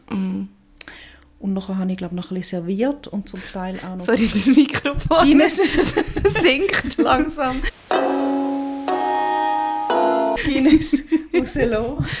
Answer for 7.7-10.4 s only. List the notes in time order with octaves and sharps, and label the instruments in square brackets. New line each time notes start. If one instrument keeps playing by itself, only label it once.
[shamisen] F#3 E4 C5 [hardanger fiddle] C#4
[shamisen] F#3 [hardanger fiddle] D#4 G#5
[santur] A3 C#4 A#4 [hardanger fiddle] F4 [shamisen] B4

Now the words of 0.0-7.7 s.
Mhm. Und nachher habe ich, glaube noch ein bisschen serviert und zum Teil auch noch Sorry, das Mikrofon Guinness, sinkt langsam.